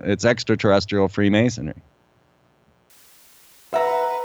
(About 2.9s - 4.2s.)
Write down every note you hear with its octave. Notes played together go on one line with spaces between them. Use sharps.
B4 E5 F#5 A#5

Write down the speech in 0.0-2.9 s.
it's extraterrestrial Freemasonry.